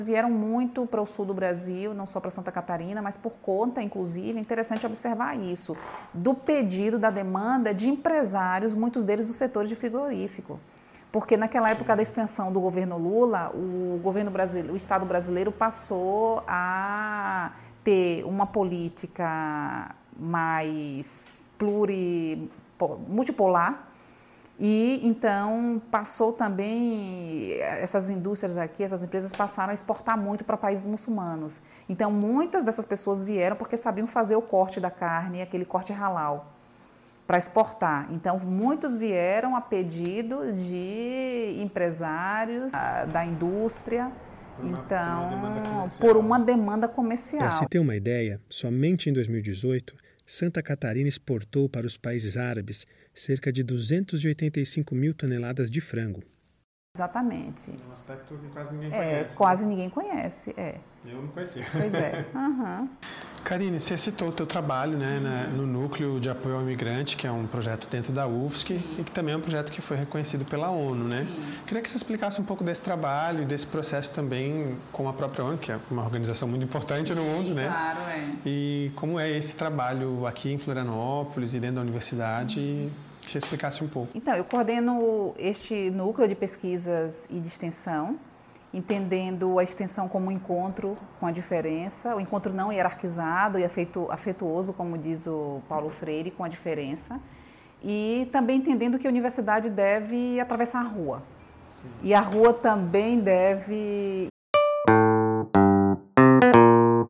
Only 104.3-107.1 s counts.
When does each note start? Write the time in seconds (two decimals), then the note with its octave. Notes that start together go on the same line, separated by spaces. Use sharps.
104.54 D5
104.88 A2
105.55 G2
106.17 C3
106.42 B3
106.54 A#2